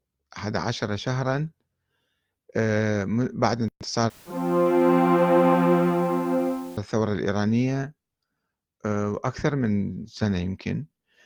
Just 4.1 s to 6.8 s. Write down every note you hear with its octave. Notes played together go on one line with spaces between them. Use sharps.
F3 C4